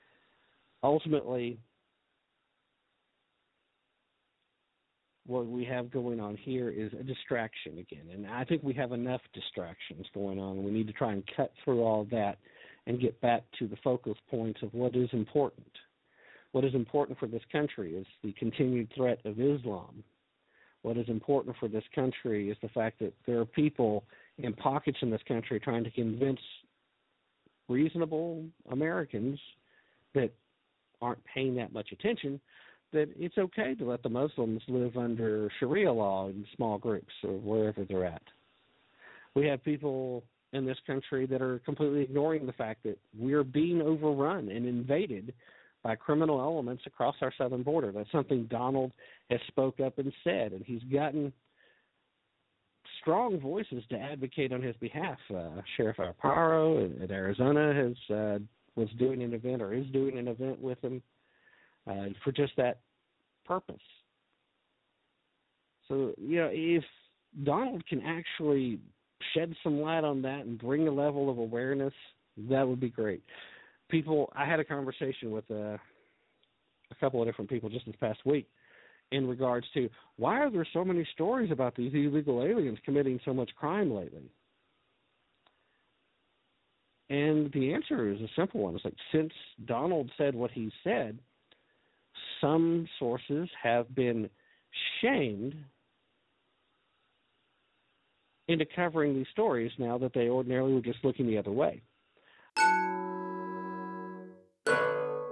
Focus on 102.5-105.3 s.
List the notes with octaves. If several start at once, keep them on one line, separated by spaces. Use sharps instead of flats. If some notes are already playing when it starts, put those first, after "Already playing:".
F#2 F#3 E4 A5 F#6 C#7
D3 B3 A4 B4 C#5 F#6